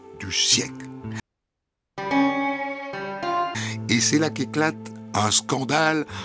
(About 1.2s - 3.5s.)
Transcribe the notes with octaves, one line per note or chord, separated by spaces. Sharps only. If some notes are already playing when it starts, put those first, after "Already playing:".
G3
C#4
G3
F4